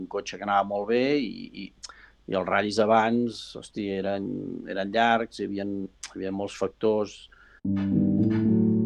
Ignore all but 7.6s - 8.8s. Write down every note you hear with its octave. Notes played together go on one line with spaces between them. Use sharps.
G2
D#3 G3 B3
A2
F#3 A3